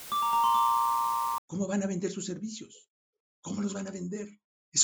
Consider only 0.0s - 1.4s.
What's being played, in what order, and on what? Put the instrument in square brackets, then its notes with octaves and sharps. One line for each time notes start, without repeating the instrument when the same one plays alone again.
[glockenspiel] D6
A#5
A#5
C6
D6